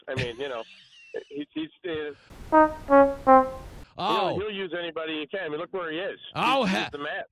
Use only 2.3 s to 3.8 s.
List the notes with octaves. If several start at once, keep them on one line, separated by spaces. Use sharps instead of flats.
D#4
C#4
C4